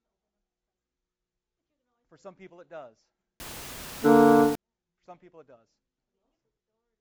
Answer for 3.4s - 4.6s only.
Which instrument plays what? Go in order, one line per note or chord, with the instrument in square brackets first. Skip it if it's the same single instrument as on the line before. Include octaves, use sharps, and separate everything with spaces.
[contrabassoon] D3 [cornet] A#3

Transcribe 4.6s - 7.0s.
For some people, it does.